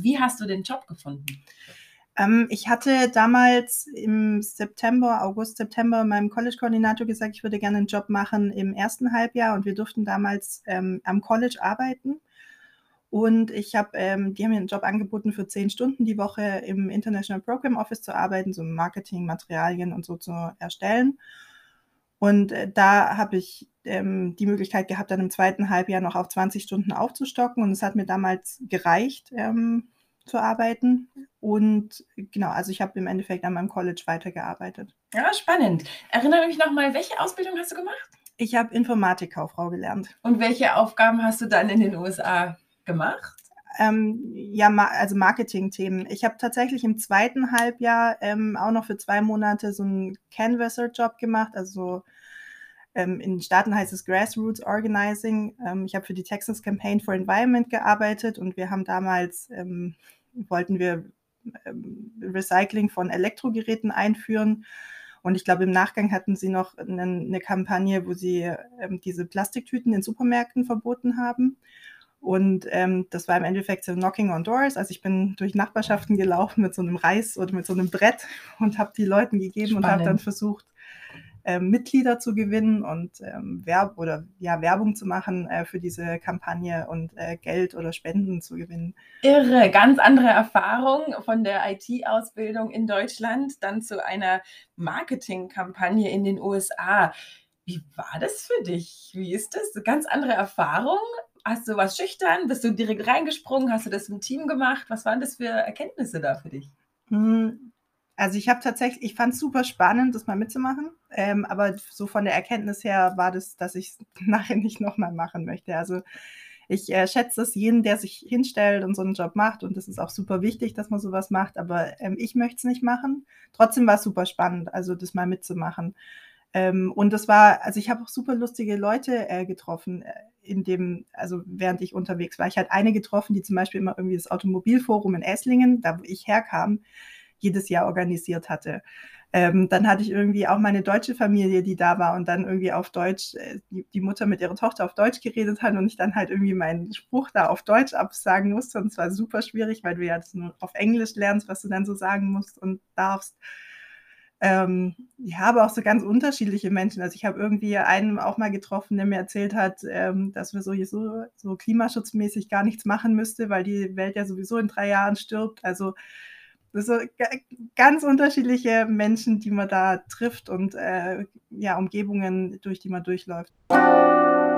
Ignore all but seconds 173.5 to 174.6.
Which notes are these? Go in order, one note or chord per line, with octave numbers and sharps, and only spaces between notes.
F3 C4 D4 F#4